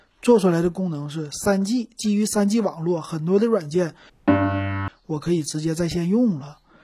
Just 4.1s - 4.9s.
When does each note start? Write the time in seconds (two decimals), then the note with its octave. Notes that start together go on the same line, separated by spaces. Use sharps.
4.28 G2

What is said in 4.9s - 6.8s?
我可以直接在线用了。